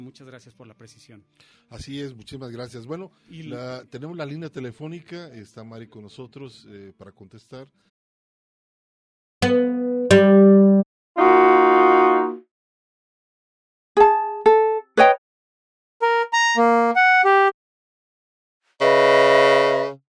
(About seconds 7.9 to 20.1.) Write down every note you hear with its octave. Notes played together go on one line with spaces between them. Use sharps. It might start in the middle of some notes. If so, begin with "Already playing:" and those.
B3
G3
A#3 D#4 F4 F#4
G#4 A5
A4
B4 C#5 D#5 G5
A#4
A#5
A#3
F#5
G4
C#3 B4 D#5 E5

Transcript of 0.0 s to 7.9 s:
Muchas gracias por la precisión. Así es, muchísimas gracias. Bueno, tenemos la línea telefónica, está Mari con nosotros eh, para contestar.